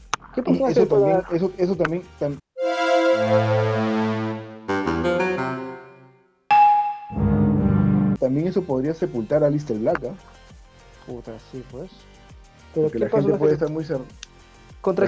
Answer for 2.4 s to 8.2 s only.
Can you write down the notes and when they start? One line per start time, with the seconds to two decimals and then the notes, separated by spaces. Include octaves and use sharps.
2.58 E4 C5 F5
3.11 A2
3.73 A3
4.68 G2
4.86 E2
5.04 F3
5.19 F#3
5.37 C3
6.51 G#5
7.13 G#1 C#2 G2 D3 D#3
7.58 D2 G2 B2 D3 F3 G3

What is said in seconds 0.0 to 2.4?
¿Qué personaje Eso también, eso, eso también, tam-